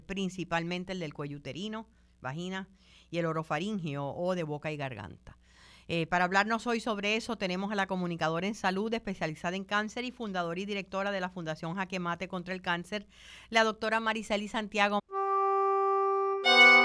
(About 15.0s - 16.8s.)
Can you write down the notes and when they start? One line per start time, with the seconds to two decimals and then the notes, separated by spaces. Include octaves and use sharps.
15.11 G4
16.45 B3 G4 C5 F#5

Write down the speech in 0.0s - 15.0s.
principalmente el del cuello uterino, vagina y el orofaringio o de boca y garganta. Eh, para hablarnos hoy sobre eso tenemos a la comunicadora en salud especializada en cáncer y fundadora y directora de la Fundación Jaque Mate contra el Cáncer, la doctora Mariceli Santiago.